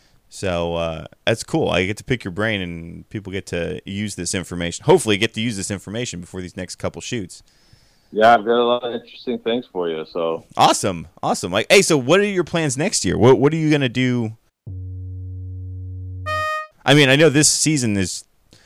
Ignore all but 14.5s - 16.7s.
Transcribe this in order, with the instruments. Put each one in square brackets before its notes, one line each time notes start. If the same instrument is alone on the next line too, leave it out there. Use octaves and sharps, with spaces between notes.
[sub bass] F#2
[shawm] D#5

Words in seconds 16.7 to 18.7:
I mean, I know this season is